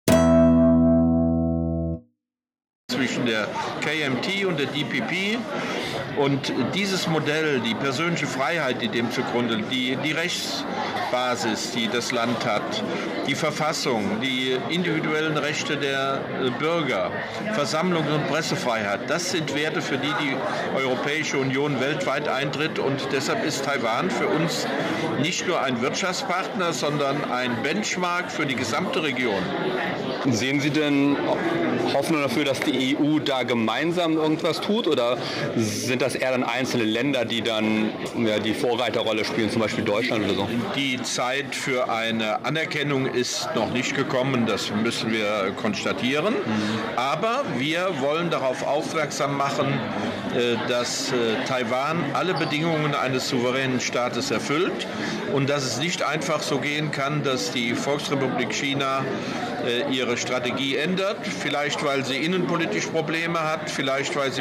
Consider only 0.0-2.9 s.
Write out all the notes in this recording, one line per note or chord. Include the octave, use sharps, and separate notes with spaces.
E2 E5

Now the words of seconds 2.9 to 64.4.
zwischen der KMT und der DPP. Und dieses Modell, die persönliche Freiheit, die dem zugrunde, die, die Rechtsbasis, die das Land hat, die Verfassung, die individuellen Rechte der äh, Bürger, Versammlungs- und Pressefreiheit, das sind Werte, für die die Europäische Union weltweit eintritt. Und deshalb ist Taiwan für uns nicht nur ein Wirtschaftspartner, sondern ein Benchmark für die gesamte Region. Sehen Sie denn Hoffnung dafür, dass die EU da gemeinsam irgendwas tut oder sind das eher dann einzelne Länder, die dann ja, die Vorreiterrolle spielen, zum Beispiel Deutschland oder so? Die Zeit für eine Anerkennung ist noch nicht gekommen, das müssen wir konstatieren. Aber wir wollen darauf aufmerksam machen, äh, dass äh, Taiwan alle Bedingungen eines souveränen Staates erfüllt und dass es nicht einfach so gehen kann, dass die Volksrepublik China ihre Strategie ändert, vielleicht weil sie innenpolitisch Probleme hat, vielleicht weil sie